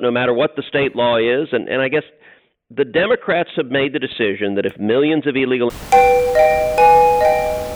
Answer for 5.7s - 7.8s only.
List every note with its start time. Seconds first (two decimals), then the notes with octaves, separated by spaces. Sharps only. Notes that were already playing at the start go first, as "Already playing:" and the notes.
5.92 B4 G5
6.35 D#5 G5
6.78 B4 G#5
7.21 D#5 G5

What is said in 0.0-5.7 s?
no matter what the state law is. And, and I guess the Democrats have made the decision that if millions of illegal